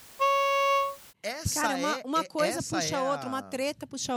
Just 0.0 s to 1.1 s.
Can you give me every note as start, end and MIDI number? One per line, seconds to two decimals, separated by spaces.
0.21 0.89 73